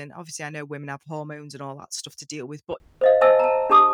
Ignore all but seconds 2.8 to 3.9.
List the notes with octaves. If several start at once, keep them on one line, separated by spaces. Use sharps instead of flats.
C5 D#5 F5
C5 D#5 E5 G#5 A5 E6
A5 A#5
D4 G4 A5 D6 D#6